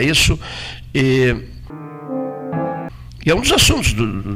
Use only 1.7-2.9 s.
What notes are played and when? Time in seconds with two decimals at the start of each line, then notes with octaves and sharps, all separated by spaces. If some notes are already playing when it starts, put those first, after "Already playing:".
Already playing: D3 D#3
2.07 C4
2.52 E3 C4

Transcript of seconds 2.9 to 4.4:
e é um dos assuntos do, do-